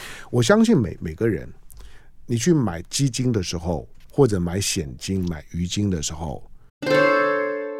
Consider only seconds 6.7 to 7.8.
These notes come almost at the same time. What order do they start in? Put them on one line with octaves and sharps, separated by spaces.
D4 C5 A4 C#5